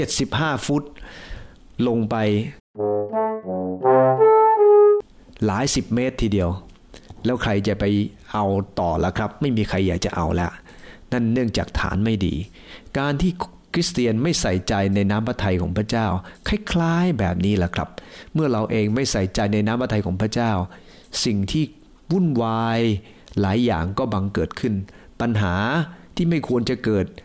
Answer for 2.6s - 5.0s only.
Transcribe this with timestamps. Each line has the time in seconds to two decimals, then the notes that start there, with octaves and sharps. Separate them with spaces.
2.76 G#2
3.12 A3
3.44 F#2
3.82 C3
4.18 A4
4.57 G#4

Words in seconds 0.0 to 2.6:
75 ฟุต ลงไป